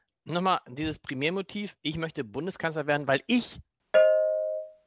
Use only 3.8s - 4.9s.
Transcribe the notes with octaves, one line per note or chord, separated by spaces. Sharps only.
C5 D#5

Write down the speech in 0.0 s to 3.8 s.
nochmal dieses Primärmotiv, ich möchte Bundeskanzler werden, weil ich